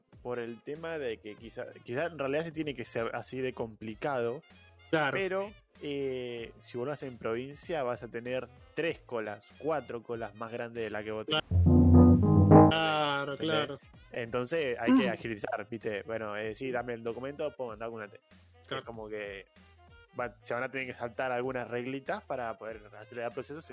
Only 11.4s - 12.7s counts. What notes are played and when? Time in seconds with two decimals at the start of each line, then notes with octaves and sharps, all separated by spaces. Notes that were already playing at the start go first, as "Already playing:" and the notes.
11.51 F2
11.66 D3 F3 B3
11.80 F2
11.94 D3 F3 B3
12.07 G2
12.23 D#3 G#3
12.36 G2
12.51 D#3 G#3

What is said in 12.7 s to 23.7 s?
Claro, ¿entendés? claro. Entonces hay que agilizar, ¿viste? Bueno, eh, sí, dame el documento, pongo, vacunate. Claro. Es como que va- se van a tener que saltar algunas reglitas para poder acelerar el proceso, si